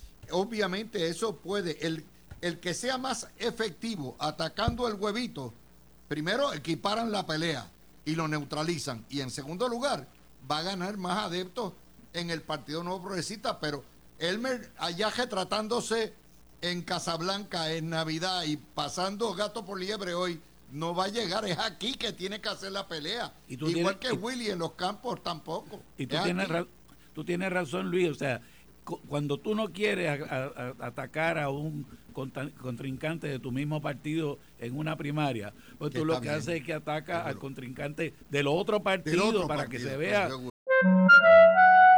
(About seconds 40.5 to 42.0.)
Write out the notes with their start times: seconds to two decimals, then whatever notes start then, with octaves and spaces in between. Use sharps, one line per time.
40.69 C5
40.83 F#3
41.08 F6
41.22 E5
41.55 F#5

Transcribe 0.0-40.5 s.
Obviamente eso puede, el, el que sea más efectivo atacando el huevito, primero equiparan la pelea y lo neutralizan. Y en segundo lugar, va a ganar más adeptos en el Partido Nuevo Progresista, pero Elmer allá tratándose en Casablanca en Navidad y pasando gato por liebre hoy, no va a llegar, es aquí que tiene que hacer la pelea. Igual que Willy en los campos tampoco. Y tú tienes, tú tienes razón, Luis, o sea, cuando tú no quieres atacar a un contrincante de tu mismo partido en una primaria, pues tú lo que haces es que atacas al contrincante del otro partido para que se vea